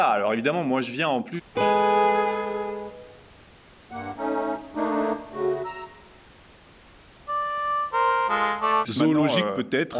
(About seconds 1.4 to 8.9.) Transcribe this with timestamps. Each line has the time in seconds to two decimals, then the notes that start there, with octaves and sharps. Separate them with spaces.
1.57 G#3 G#4 A4 B4
3.91 G2 A#3 F#5
4.17 A3 C#4 D#4
4.75 A3 A#3 D4 D#4
5.33 C#3 A3 F#4
5.65 A#5 E6
7.29 D5
7.93 A#4 C5
8.29 G#3 F4 A4
8.62 A3 D5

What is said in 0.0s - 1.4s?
Alors évidemment, moi je viens en plus.